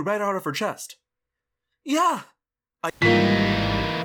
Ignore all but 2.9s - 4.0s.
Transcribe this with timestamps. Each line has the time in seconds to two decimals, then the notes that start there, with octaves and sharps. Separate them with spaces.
3.02 G#1 G#2 E3 G3 A#3 D#4 F4 B6